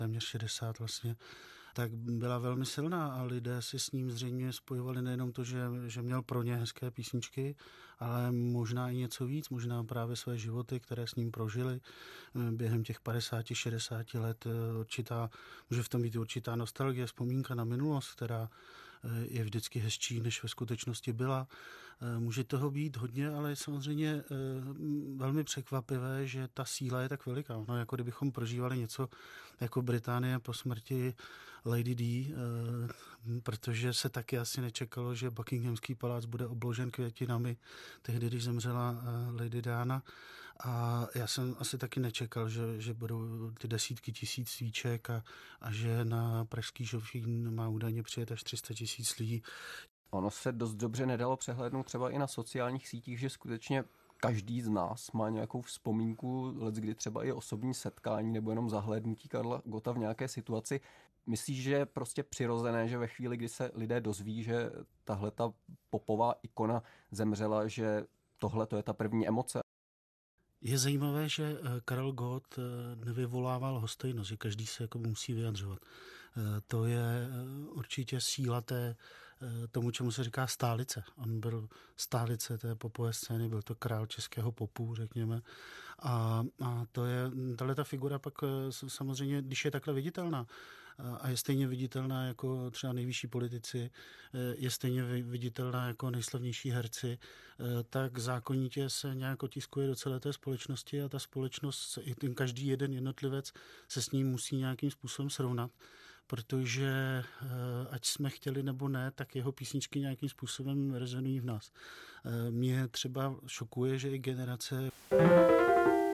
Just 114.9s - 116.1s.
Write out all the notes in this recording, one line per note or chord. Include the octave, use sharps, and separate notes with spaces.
G3 C5
E3
F3
C5
E4
E4 A#4
F4
G4 F5
F4
E4 G4